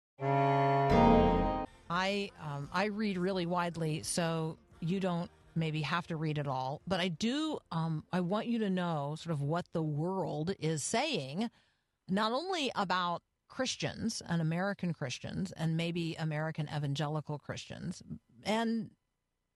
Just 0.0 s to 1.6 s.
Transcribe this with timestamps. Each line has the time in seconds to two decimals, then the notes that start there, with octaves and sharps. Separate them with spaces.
0.20 C#3 C#4 D4
0.90 E1 F2 G#3 A#3 C4 D#4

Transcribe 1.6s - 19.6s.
I um, I read really widely, so you don't maybe have to read it all. But I do. Um, I want you to know sort of what the world is saying, not only about Christians and American Christians, and maybe American evangelical Christians, and